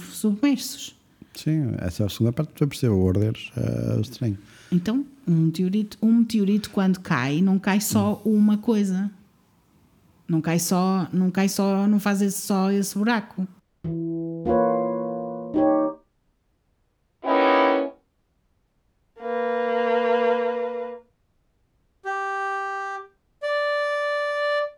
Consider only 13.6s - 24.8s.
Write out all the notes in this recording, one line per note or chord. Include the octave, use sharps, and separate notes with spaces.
E3
A#3 F4 B4 C#5
D#4 G4 C#5
A#3 B3 C#4 D#4 E4 G4
A#3 B4
G4
D5